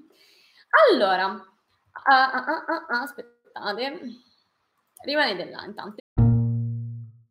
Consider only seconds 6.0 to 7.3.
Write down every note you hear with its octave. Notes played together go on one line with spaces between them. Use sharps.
A#2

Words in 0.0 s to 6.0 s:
allora, uh, uh, uh, aspettate, rimanete là intanto.